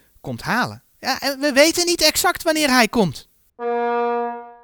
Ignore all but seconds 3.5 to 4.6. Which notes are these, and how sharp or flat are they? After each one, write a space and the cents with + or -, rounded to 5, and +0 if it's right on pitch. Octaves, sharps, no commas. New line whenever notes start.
A#3 +35